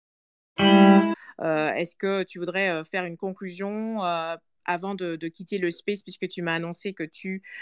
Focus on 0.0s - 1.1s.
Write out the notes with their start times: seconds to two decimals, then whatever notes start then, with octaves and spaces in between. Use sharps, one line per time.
0.59 G3 G#3 E4